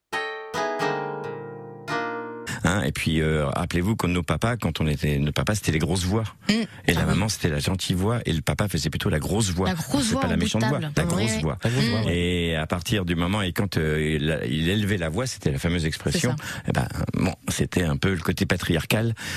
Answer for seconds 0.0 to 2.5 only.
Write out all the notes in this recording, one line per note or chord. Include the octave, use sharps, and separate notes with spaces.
A4 C#5 D#5 G5
B3 D#4 E4 G#4
D3 G3 G#3 A#3 D#4 C5
A#2
A#3 D4 D#4 F4